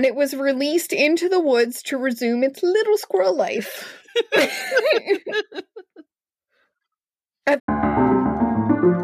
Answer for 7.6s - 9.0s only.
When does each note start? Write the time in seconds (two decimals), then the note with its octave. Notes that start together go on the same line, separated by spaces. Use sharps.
7.68 D2
7.83 D2
7.97 C3
8.11 G3
8.25 D2
8.40 A#3
8.55 A2
8.69 D4
8.83 F3